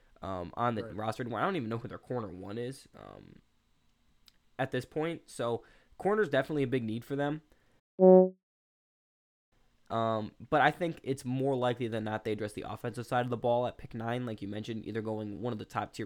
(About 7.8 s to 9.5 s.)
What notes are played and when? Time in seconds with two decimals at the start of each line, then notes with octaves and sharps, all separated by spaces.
8.00 F#3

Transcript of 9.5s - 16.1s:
Um, but I think it's more likely than not they address the offensive side of the ball at pick nine, like you mentioned, either going one of the top tier